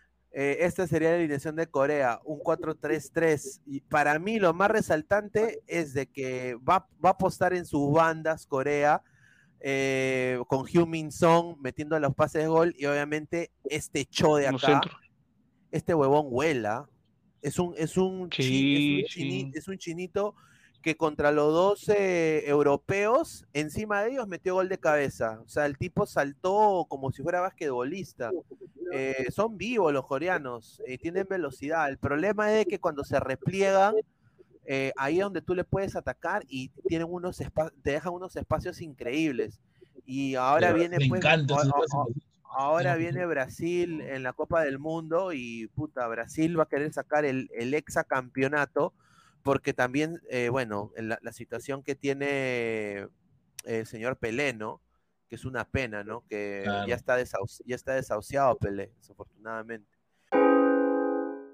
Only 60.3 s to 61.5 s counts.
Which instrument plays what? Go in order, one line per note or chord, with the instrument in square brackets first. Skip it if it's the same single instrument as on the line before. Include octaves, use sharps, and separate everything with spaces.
[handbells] C#4 E4 G#4 B4 C5 G5